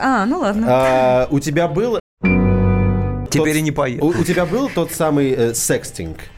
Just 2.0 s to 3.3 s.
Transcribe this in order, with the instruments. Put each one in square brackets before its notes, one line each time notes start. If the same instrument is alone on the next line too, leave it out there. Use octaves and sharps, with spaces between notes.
[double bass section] G1 B3 [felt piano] F#2 D7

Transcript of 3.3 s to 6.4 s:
Теперь тот- и не поеду. У, у тебя был тот самый э, секстинг?